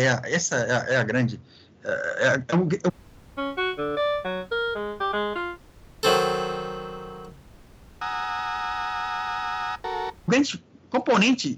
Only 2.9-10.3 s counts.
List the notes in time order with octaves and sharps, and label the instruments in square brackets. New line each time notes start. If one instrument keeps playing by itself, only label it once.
[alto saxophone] C#4
F#4
D3
D5
F#3
A#4
G#3
G4
G#3
F4
[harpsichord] D#3 F#3 C4 A4
[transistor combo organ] F#5 G#5 A#5 D#6 E6
F#4 A4 A#4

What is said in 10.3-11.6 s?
grande componente